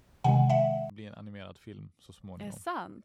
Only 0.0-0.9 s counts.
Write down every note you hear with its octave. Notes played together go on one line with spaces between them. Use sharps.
C3 D#3 G#3 F#5 G#5
E5 F#5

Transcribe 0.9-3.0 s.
bli en animerad film så Är det småningom. sant?